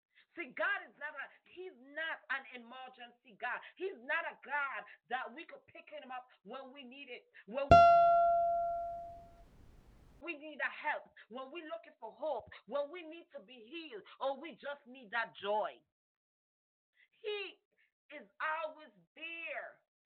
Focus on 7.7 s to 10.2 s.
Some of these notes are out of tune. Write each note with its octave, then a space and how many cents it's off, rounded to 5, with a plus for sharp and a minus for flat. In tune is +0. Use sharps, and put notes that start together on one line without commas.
F5 -30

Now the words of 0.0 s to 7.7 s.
See, God is not a, He's not an emergency God. He's not a God that we could pick him up when we need it, when